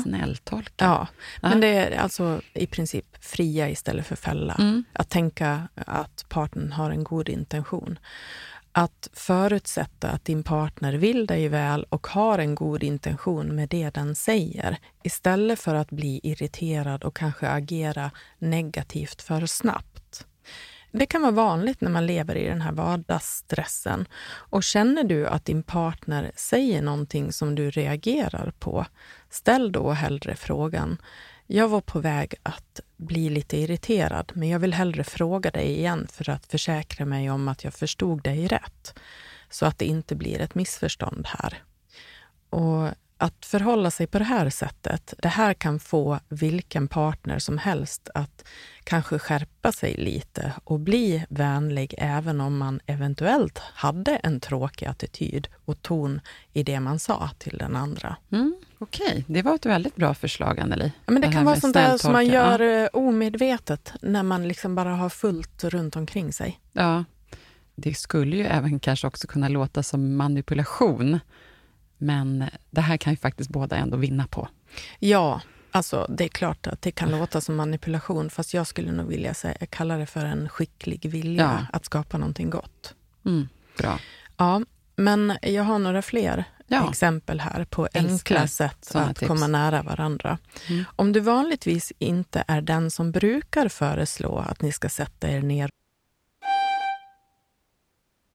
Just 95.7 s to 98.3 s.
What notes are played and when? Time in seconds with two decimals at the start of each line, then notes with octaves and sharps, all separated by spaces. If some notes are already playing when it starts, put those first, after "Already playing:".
96.44 G5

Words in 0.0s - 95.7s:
Snälltolka. Ja, men Ja. det är alltså i princip fria istället för fälla. Mm. Att tänka att partnern har en god intention. Att förutsätta att din partner vill dig väl och har en god intention med det den säger, istället för att bli irriterad och kanske agera negativt för snabbt. Det kan vara vanligt när man lever i den här vardagsstressen. Och känner du att din partner säger någonting som du reagerar på, ställ då hellre frågan. Jag var på väg att bli lite irriterad, men jag vill hellre fråga dig igen för att försäkra mig om att jag förstod dig rätt, så att det inte blir ett missförstånd här. Och att förhålla sig på det här sättet, det här kan få vilken partner som helst att kanske skärpa sig lite och bli vänlig även om man eventuellt hade en tråkig attityd och ton i det man sa till den andra. Mm, Okej, det var ett väldigt bra förslag, Anneli. Ja, men det, här kan vara sånt där som man gör eh, omedvetet när man liksom bara har fullt runt omkring sig. Ja, det skulle ju även kanske också kunna låta som manipulation. Men det här kan ju faktiskt båda ändå vinna på. Ja, alltså det är klart att det kan låta som manipulation, fast jag skulle nog vilja säga, kalla det för en skicklig vilja Ja. att skapa någonting gott. Mm, bra. Ja, men jag har några fler Ja. exempel här på Älskar enkla sätt att tips. komma nära varandra. Mm. Om du vanligtvis inte är den som brukar föreslå att ni ska sätta er ner